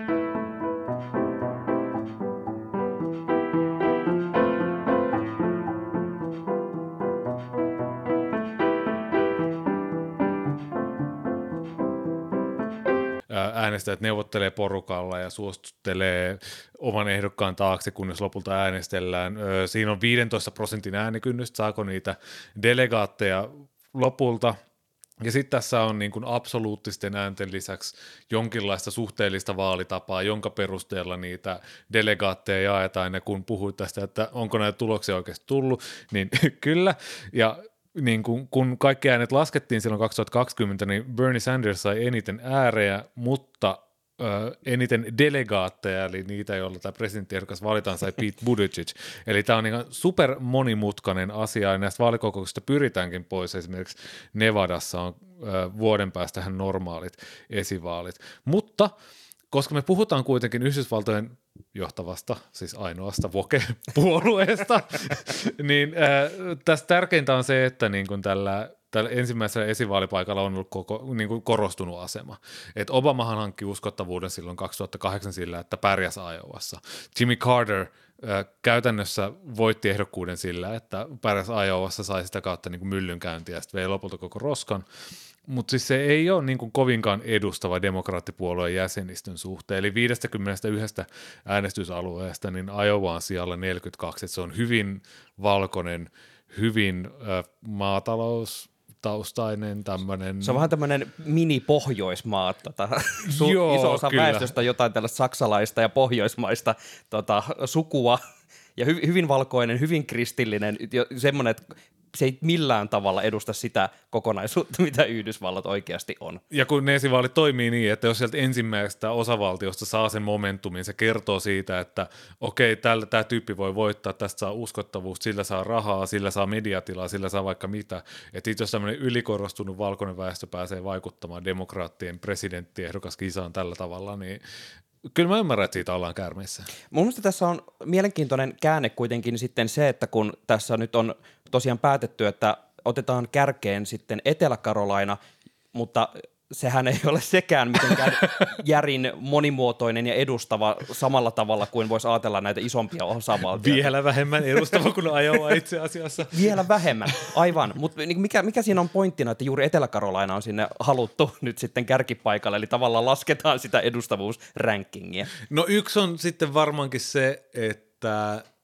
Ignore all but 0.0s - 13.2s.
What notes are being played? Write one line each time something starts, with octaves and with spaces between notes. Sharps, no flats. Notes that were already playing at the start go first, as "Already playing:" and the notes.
Already playing: A3
E4 B4
A3
E4 B4
B2
A3 C4 E4 G4
B2
A3 C4 E4 G4
A2
G3 B3
A2
G3
B3
E3
B3 E4 G4
E3
B3 E4 G4
F3
A3 C4 F4 B4
F3
A3 C4 F4 B4
A2
F3 A3
A2
F3 A3
E3
G3 B3 F4 B4
E3
G3 B3 F4 B4
B2
B3 E4
B2
B3 E4
A3
E4 G4 B4
A3
E4 G4 B4
E3
G3 D4
E3
G3 D4
D3
A3 C4 F4
D3
A3 C4 F4
E3
G3 C4 E4
E3
G3 C4 E4
A3
C4 G4 C5